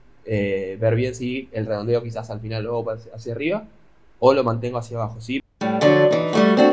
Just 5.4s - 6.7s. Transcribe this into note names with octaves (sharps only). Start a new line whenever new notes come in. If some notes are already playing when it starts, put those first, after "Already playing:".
A2 G3
D3 F3 F#3 D4
E3 D#4
G3 A3 F#4
C4 D4 F#4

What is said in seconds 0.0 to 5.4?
eh, ver bien si el redondeo quizás al final luego hacia arriba o lo mantengo hacia abajo, ¿sí?